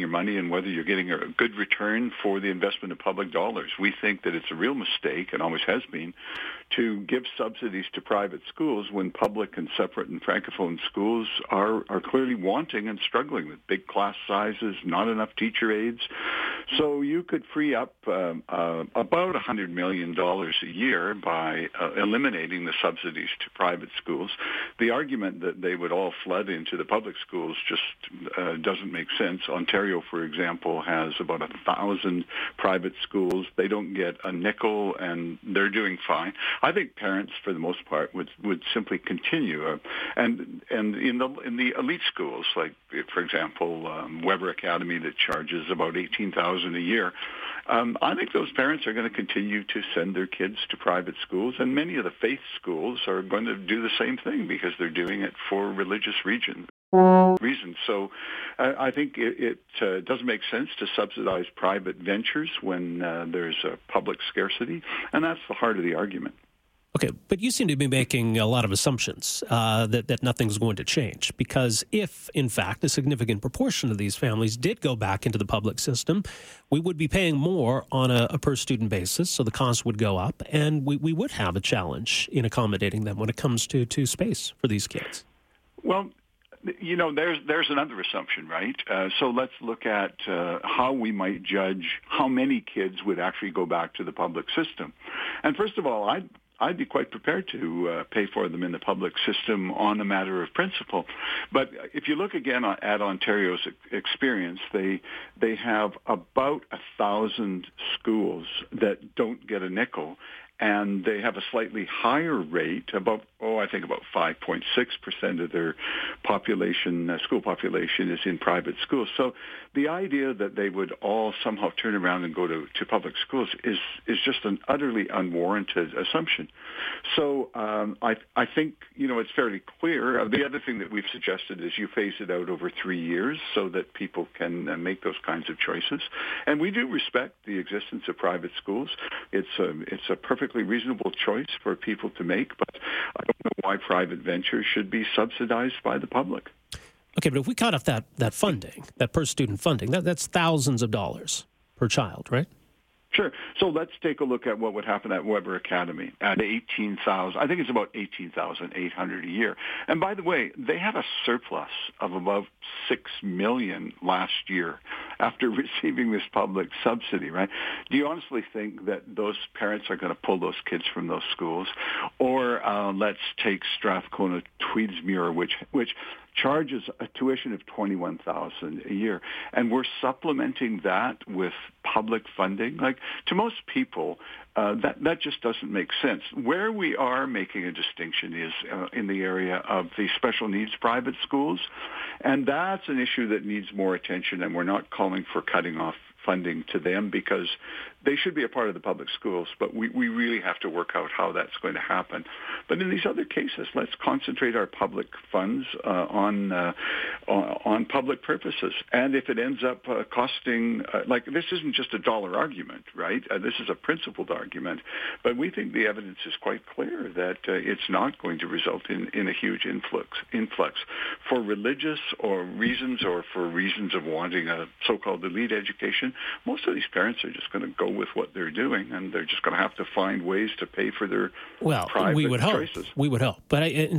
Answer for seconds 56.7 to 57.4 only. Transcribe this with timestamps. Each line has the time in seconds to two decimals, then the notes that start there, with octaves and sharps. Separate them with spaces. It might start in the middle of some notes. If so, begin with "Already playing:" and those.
56.94 F#3